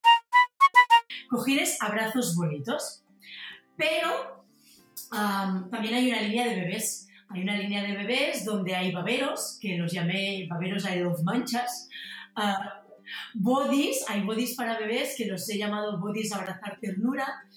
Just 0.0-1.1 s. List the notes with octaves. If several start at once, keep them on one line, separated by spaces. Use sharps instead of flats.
A#5
B5
C#6
B5
A#5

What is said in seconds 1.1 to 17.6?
cojines abrazos bonitos. Pero también hay una línea de bebés. Hay una línea de bebés donde hay baberos, que los llamé baberos I love manchas, Bodies, hay bodies para bebés que los he llamado bodies abrazar ternura,